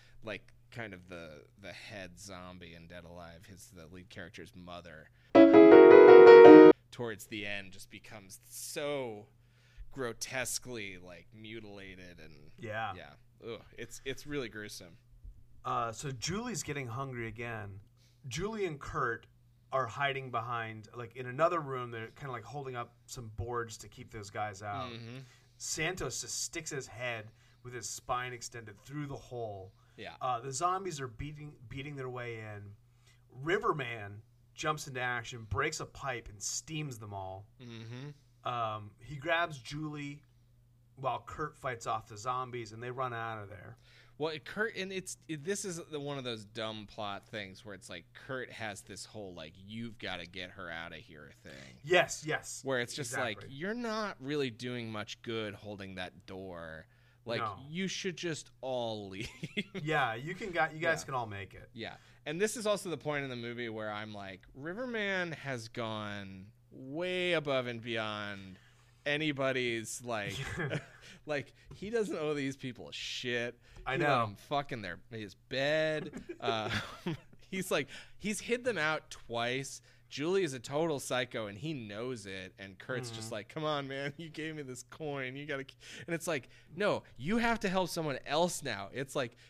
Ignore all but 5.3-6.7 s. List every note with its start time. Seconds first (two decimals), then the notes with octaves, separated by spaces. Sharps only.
5.35 C#4 E4
5.53 E4 G#4
5.71 F#4 A#4
5.90 G#4 B4
6.08 F#4 A#4
6.26 F#4 A#4
6.45 D#4 F#4